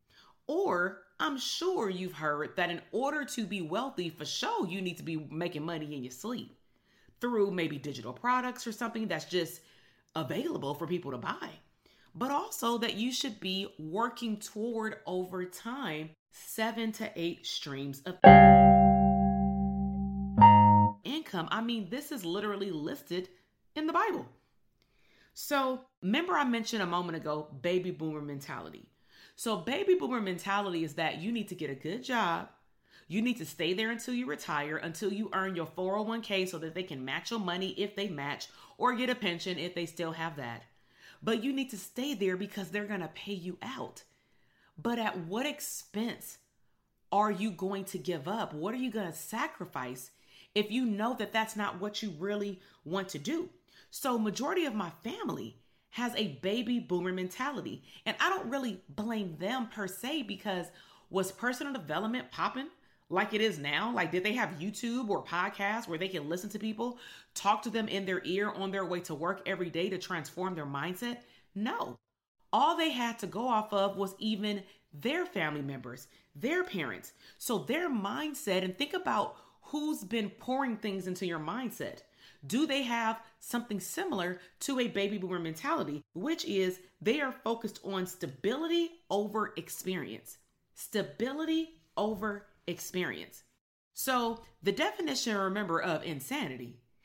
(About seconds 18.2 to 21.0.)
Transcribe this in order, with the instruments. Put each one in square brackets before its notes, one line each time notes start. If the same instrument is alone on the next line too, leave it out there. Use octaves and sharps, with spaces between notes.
[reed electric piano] C#2 G3 G5 [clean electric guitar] C#5 F5
[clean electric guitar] G#2 A#5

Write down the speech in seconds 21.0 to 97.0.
income. I mean, this is literally listed in the Bible. So, remember, I mentioned a moment ago baby boomer mentality. So, baby boomer mentality is that you need to get a good job you need to stay there until you retire, until you earn your 401k so that they can match your money if they match, or get a pension if they still have that. But you need to stay there because they're going to pay you out. But at what expense are you going to give up? What are you going to sacrifice if you know that that's not what you really want to do? So, majority of my family has a baby boomer mentality, and I don't really blame them per se because was personal development popping like it is now? Like, did they have YouTube or podcasts where they can listen to people, talk to them in their ear on their way to work every day to transform their mindset? No. All they had to go off of was even their family members, their parents. So, their mindset, and think about who's been pouring things into your mindset. Do they have something similar to a baby boomer mentality, which is they are focused on stability over experience? Stability over experience. So, the definition, remember, of insanity